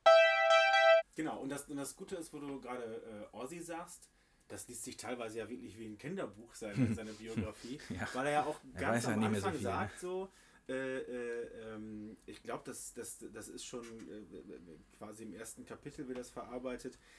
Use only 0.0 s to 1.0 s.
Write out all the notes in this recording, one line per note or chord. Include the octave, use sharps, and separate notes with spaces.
E5 G5
E5 G5
E5 G5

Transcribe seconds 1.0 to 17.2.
Genau, und das, und das Gute ist, wo du gerade äh, Ozzy sagst, das liest sich teilweise ja wirklich wie ein Kinderbuch, seine, seine Biografie, Ja. weil er ja auch ganz am mehr so Anfang viel, ne? sagt so, äh, äh, ähm, ich glaube, das, das, das ist schon äh, quasi im ersten Kapitel wird das verarbeitet,